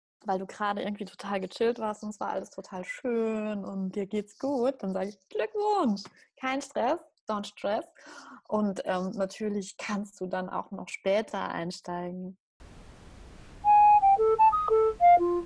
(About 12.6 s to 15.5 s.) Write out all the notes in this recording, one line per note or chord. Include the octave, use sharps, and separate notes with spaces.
G#5
G5
A4
A5
D#6
A4
F5
F4